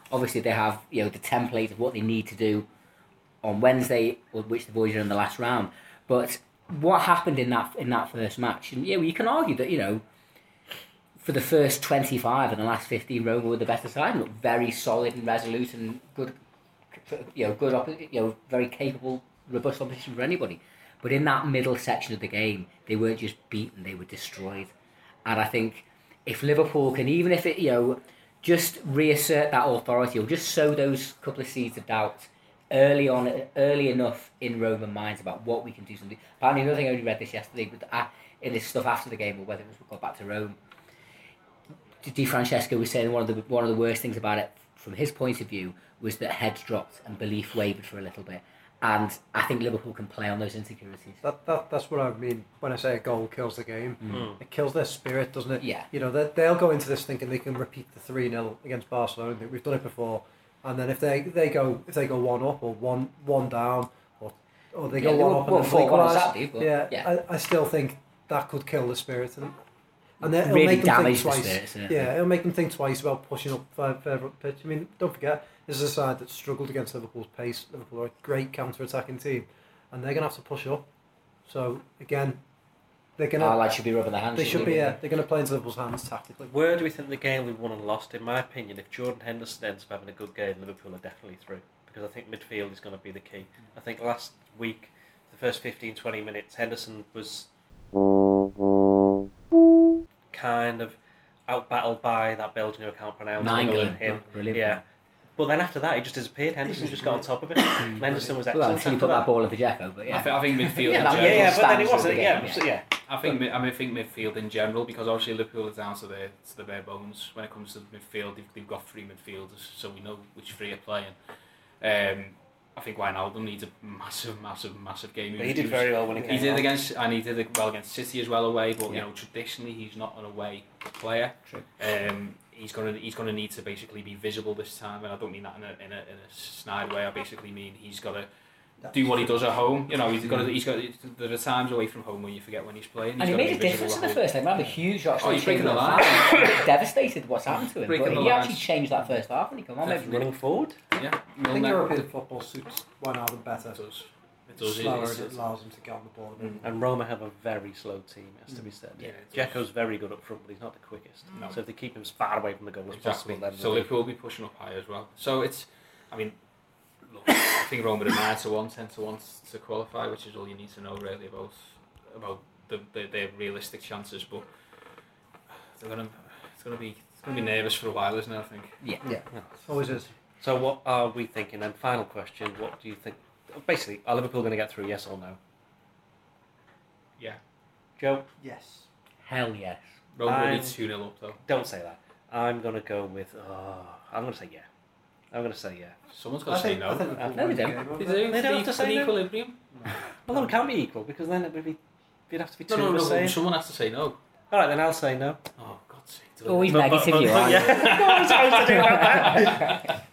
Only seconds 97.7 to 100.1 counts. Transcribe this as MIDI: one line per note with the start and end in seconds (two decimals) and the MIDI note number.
97.95 98.43 43
98.59 99.24 43
99.53 99.99 64